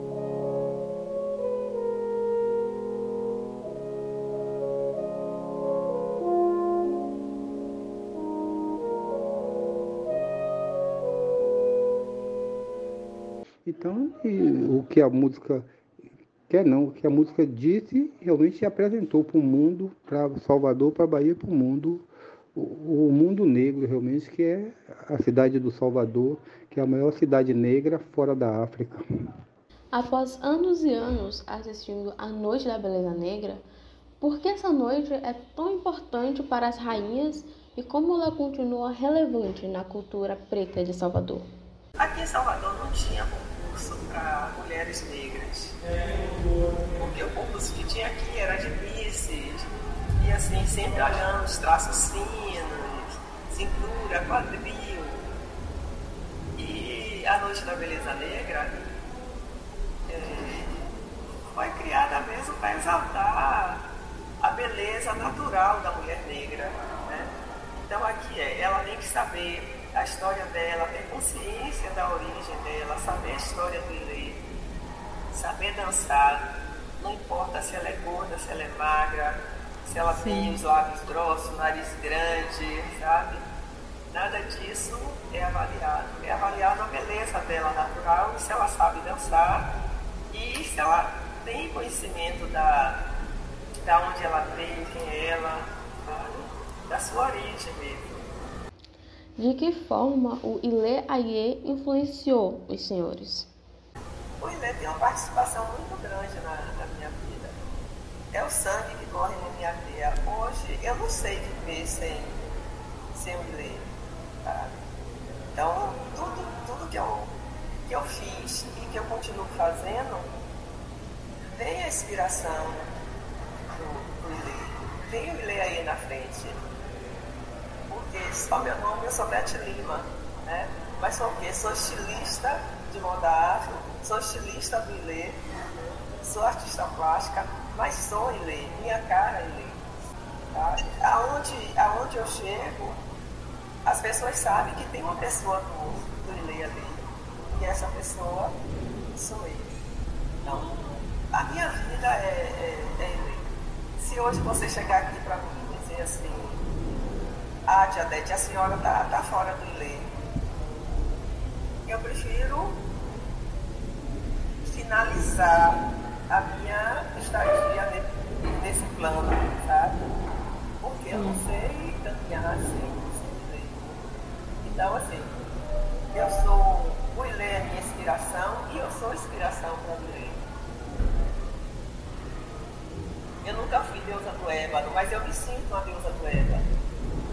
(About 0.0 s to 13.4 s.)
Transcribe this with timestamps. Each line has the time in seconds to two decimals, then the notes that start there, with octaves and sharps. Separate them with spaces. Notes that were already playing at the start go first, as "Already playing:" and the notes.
Already playing: C#3 F3 G#3
0.09 D#5
0.42 C#5
0.75 C#5
1.06 B2 G#3 C#5
1.38 B4
1.71 A#4
2.36 B2 G#3
2.99 A#4
3.63 C#3 F3 G#3 D#5
4.28 D#5
4.60 C#5
4.92 C#3 F3 G#3 D#5
5.56 C#5
5.88 B4
6.21 A#2 G#3 F4
6.85 C#4
7.49 A#2 G#3
8.13 D#4
8.77 A#2 F3 G#3 A#4
9.10 C#5
9.41 B4
9.74 B4
10.06 C#3 F#3 D#5
10.70 C#5
11.02 B4
11.35 B2 G#3
11.99 B4
12.64 A#2 G#3